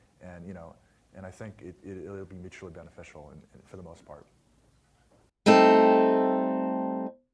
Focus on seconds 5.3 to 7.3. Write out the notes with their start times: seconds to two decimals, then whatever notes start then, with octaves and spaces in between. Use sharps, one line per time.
5.46 G3 A3 C4 D#4 A4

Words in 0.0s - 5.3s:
And, you know, and I think it, it, will be mutually beneficial in, in, for the most part.